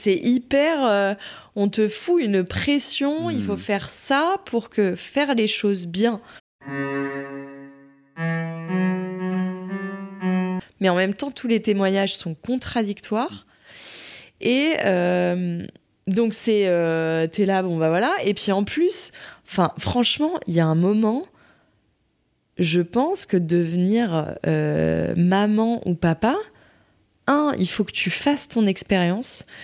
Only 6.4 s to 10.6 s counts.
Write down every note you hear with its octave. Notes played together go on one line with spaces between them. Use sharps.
C#3
E3
F#3
F#3
G3
F#3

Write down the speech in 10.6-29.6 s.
Mais en même temps, tous les témoignages sont contradictoires. Et euh, donc, c'est. euh, T'es là, bon, bah voilà. Et puis en plus, enfin, franchement, il y a un moment. Je pense que devenir euh, maman ou papa, un, il faut que tu fasses ton expérience,